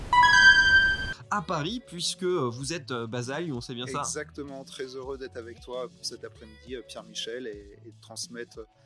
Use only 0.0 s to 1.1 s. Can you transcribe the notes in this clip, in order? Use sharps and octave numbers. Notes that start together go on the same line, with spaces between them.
B5
G#6
G6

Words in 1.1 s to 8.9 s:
à Paris, puisque vous êtes euh, Basile, on sait bien ça. Exactement, très heureux d'être avec toi pour cet après-midi, euh, Pierre-Michel, et de transmettre